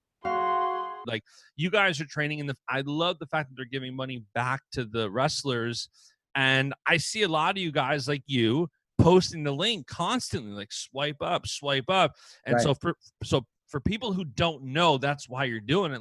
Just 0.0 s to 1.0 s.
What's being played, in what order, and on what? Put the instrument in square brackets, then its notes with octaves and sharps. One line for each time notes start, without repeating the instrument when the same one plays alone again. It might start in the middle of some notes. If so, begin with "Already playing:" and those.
[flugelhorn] F#4 [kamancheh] G#4 C6 [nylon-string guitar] F5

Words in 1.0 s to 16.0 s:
Like you guys are training in the I love the fact that they're giving money back to the wrestlers. And I see a lot of you guys like you posting the link constantly, like swipe up, swipe up. And right. so for so for people who don't know, that's why you're doing it.